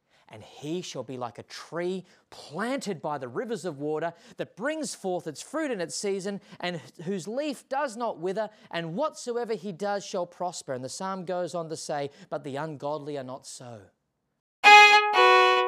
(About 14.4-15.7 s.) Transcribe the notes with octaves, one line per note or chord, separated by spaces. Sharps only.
G#4 G#5
F#4 B4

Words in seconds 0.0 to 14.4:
and he shall be like a tree planted by the rivers of water that brings forth its fruit in its season and whose leaf does not wither, and whatsoever he does shall prosper. And the psalm goes on to say, But the ungodly are not so.